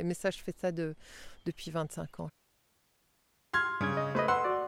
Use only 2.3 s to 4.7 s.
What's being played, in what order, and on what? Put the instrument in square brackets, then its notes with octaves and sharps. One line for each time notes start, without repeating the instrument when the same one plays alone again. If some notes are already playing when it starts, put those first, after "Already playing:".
[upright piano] C6 F6 G#6
[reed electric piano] G2 G#6 [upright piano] C#3
[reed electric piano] D#5
[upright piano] A3 B4 [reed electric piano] C5 D#5
[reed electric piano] B4 F#5 E6 [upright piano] C6
[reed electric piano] F#4 D5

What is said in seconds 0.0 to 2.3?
Mais ça, je fais ça de, depuis 25 ans.